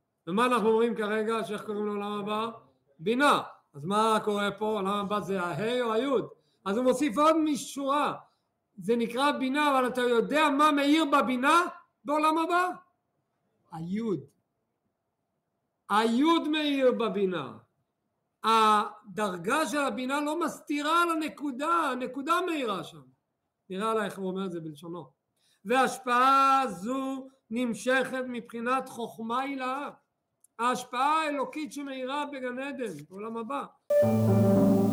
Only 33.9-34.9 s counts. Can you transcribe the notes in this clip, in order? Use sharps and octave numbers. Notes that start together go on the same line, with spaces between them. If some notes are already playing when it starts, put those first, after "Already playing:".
Already playing: D5
A2
G3
A1